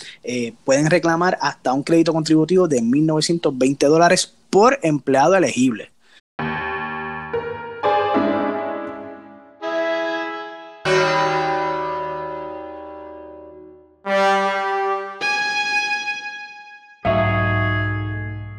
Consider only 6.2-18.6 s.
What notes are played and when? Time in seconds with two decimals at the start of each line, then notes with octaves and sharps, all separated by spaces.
6.39 D#2
7.33 A#4
7.83 G#4 C5 D5 G#5
8.14 G#3 C#4 D4 E4
9.63 E4 G#4 E5
10.85 D#2 G3 F#4
14.06 G3
14.46 G4
15.21 G#5
17.05 B1 G#2 F#3 A3 D#4 F#4 G#4 E5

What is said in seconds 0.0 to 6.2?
eh, pueden reclamar hasta un crédito contributivo de 1.920 dólares por empleado elegible,